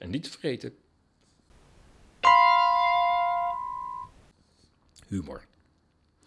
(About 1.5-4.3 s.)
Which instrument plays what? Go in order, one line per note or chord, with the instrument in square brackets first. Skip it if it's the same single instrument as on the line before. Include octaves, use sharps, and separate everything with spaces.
[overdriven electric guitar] F5 [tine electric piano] B5 C6